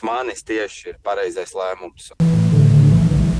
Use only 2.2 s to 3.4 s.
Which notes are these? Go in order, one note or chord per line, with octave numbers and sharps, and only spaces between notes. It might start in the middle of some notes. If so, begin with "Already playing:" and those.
Already playing: E3
A2
A2 D3
A1 D3
D3
B1 E3
E3
B1 D3 F#3
E3 G#3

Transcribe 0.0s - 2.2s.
manis tieši ir pareizais lēmums.